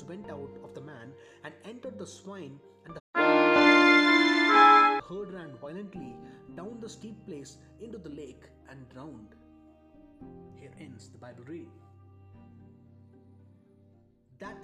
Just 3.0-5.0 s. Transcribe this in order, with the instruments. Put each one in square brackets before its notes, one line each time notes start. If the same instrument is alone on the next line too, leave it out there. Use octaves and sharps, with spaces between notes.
[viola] D#3 [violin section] D4 [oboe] F4
[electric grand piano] D4 [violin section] C6 A6 C7
[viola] E4 [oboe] F4
[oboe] E4 [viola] G#4 G#5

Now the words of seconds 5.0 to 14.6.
herd ran violently down the steep place into the lake and drowned. Here ends the Bible reading. That